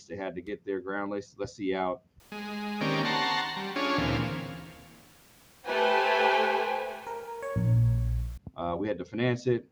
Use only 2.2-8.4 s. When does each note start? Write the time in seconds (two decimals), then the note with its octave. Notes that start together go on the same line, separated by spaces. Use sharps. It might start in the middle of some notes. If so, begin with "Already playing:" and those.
2.32 G#3
2.81 D#3 A#3 C4 C#4 G4 D5
3.05 F#5 A5 A#5 C6 C#6
3.56 G3
3.76 C#4 D4 F4 G#4 C#5
3.98 D2 A#2 E3 C4 F5
5.67 A3 G4 B4 C5 G#5
7.07 A#4
7.42 C#5
7.56 A#1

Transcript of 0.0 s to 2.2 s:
They had to get their ground lease lessee out.